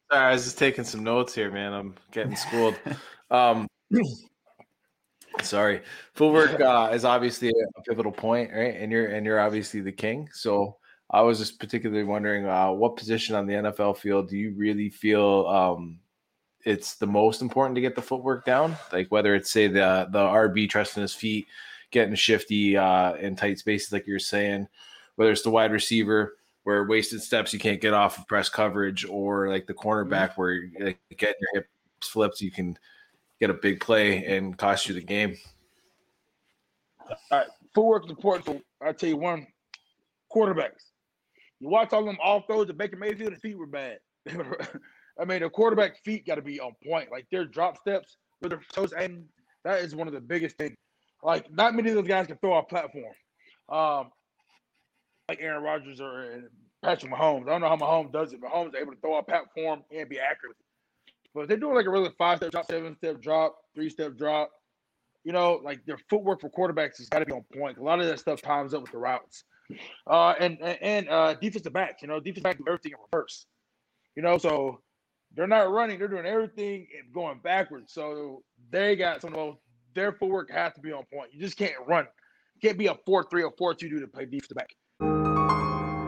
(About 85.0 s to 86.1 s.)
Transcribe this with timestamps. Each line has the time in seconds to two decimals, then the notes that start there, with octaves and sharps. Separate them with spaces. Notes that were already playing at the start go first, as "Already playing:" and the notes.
Already playing: D#2 D#3 G#3 D#6
85.25 D#6
85.36 C#6
85.49 C6
85.61 C#6